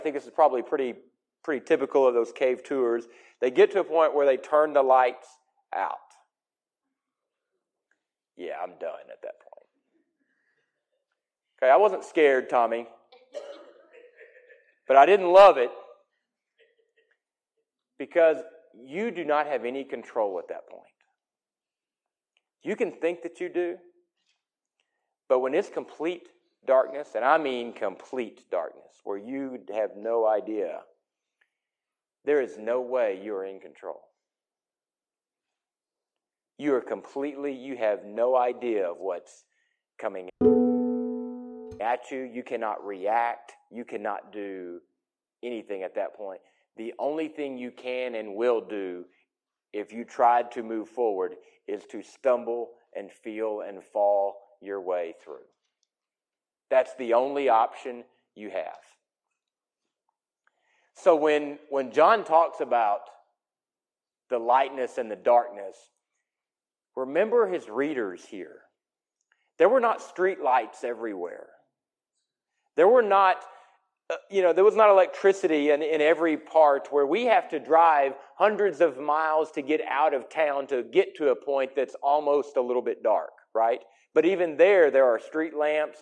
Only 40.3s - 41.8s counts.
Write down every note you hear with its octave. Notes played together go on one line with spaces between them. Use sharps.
B3 A4